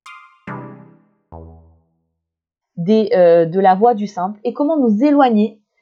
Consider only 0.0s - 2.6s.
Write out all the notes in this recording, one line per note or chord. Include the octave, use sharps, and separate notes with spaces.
C6 D6 D#6 F6
C3 E3 G3 G#3 D4
E2